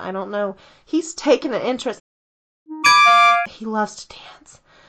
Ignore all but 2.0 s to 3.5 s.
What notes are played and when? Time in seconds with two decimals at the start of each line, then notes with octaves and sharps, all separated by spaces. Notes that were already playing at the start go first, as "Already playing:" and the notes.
2.68 D#4
2.85 B5 D6 G#6 D7 D#7
3.06 F5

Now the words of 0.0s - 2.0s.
I don't know. He's taken an interest.